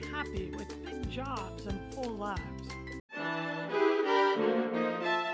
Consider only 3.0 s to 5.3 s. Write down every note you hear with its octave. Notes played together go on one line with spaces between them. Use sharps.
E3 D4 A5
E4 G4 G#4 B4
D4 G4 A#4 G5 B5
D3 F3 A3 A#3 F#4
F3 A#3 D#4
F4 E5 A5